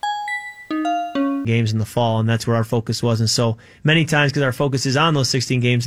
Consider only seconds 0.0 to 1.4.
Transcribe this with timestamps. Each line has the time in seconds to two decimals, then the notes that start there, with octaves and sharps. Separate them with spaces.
0.03 G#5
0.28 B6
0.71 D#4
0.85 F5
1.15 C#4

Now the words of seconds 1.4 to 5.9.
games in the fall, and that's where our focus was. And so many times, because our focus is on those 16 games